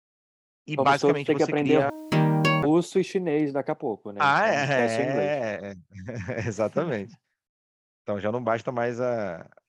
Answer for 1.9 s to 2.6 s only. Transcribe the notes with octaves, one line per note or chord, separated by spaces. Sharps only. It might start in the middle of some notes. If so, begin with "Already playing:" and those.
Already playing: D#4
D#3 G3 A#3
C#5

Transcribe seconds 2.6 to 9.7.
russo e chinês daqui a pouco, né? Ah, é, é, é, exatamente. Então já não basta mais a,